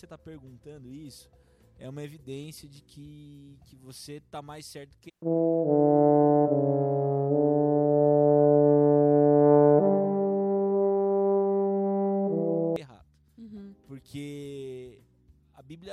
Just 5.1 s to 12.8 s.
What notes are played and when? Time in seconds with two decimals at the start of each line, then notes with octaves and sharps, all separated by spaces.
5.24 E3
5.66 D3
6.48 C#3
7.32 D3
9.80 G3
12.29 E3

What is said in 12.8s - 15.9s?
errado Uhum. porque a Bíblia